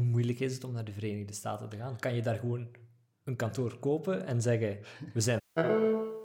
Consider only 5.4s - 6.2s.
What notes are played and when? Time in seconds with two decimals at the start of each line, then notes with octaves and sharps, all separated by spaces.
5.57 E3
5.63 B2
5.69 A3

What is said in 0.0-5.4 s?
moeilijk is het om naar de Verenigde Staten te gaan? Kan je daar gewoon een kantoor kopen en zeggen, we zijn